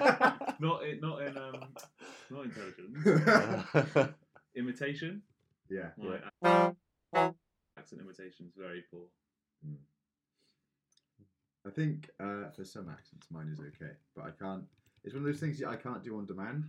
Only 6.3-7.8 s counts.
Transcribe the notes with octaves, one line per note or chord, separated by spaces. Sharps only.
F3 G3
E3 F#3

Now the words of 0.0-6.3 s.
not in, not in um, not intelligence. Imitation. yeah. My yeah.